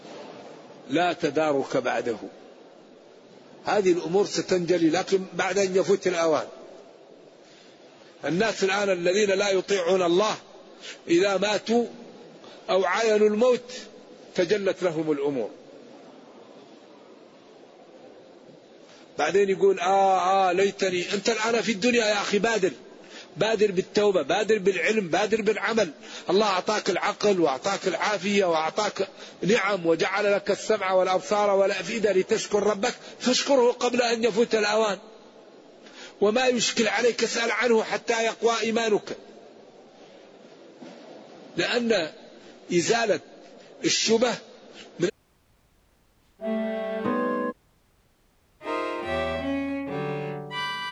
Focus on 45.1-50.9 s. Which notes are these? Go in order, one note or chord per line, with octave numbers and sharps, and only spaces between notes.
G3 A3 E5
B3 D#4 C#5 C6
D#4 F4 G#4 A#4 C5 E5
E2 G4 C#5 E5 G5
C#4 C#5
D3 F#3 G3
B5 D6 F#6 G6